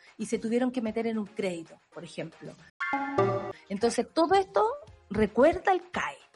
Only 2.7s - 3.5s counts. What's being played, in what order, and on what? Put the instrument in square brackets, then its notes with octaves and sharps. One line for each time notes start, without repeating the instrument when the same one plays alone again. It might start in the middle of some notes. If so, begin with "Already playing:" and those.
[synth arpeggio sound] C#6 F6 G6 A6 C7
C#4
A#2 G3 G4 F#5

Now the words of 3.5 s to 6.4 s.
Entonces todo esto recuerda el CAE.